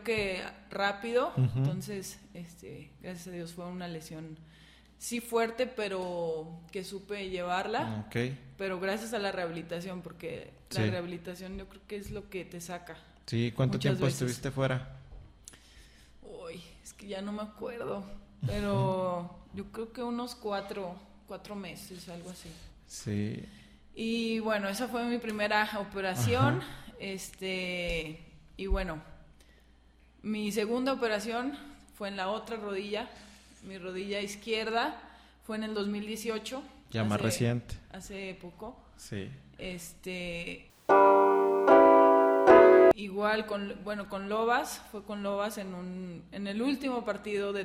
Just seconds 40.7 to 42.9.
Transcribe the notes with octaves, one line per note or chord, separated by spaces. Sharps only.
G3 A#3 D4
C#4 E4 G4 B4
F#3 B3 E4 G#4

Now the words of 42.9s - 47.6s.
igual con, bueno, con Lobas, fue con Lobas en un, en el último partido de